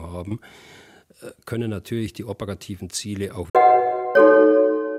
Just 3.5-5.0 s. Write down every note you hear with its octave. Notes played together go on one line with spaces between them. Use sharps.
F#4 B4 D#5 F#5
D#4 F#4 A4 C#5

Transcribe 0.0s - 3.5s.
haben, können natürlich die operativen Ziele auch